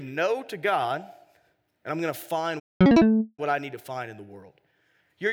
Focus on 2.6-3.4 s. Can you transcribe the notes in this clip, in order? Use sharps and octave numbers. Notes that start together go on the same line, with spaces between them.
F#3
C#4
A#3
E4
A3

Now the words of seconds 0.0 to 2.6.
no to God, and I'm gonna find